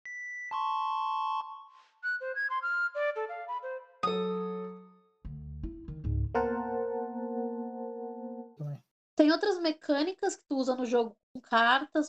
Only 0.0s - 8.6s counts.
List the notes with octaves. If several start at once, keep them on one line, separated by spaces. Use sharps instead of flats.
B6
A5 C6 C#6
F#6
C5
G#6
C6
F6
D5
A4
F5
B5
C5
F#3 A4 D#6
D2
E4
D#3
C#2 G#2
A#3 B3 A#4 C5 F#5 A5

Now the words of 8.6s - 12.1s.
também? Tem outras mecânicas que tu usa no jogo com cartas,